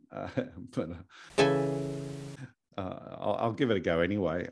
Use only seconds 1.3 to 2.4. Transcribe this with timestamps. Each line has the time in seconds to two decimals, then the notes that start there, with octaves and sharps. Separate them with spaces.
1.38 C#3 E3 A4 E5 G#5